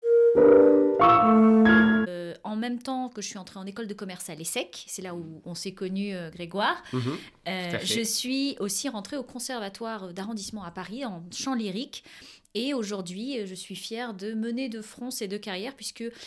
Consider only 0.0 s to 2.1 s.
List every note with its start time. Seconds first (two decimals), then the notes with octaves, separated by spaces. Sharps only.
0.03 A#4
0.35 D4 G4 A#4 B4
0.99 F5 C#6 E6
1.21 A3
1.65 F6 G#6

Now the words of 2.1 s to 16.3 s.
en même temps que je suis entrée en école de commerce à l'ESSEC, c'est là où on s'est connu Grégoire, mhm. je suis aussi rentrée au conservatoire d'arrondissement à Paris en chant lyrique. Et aujourd'hui, je suis fière de mener de front ces deux carrières puisque